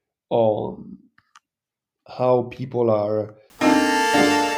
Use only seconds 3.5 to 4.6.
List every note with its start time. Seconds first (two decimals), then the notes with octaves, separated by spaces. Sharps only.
3.61 A#3 C4 D4 D#4 A4
4.13 G#3 D4 D5 F5 F#5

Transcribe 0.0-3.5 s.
on how people are